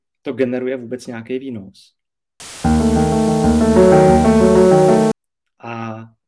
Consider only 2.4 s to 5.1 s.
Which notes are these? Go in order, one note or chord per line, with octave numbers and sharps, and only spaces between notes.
D#2
A3
D#3
A3
D#3
D#2
A3
F#3
D#3
D#2
A3
F#3
F#3
D#3
A3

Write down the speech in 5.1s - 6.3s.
A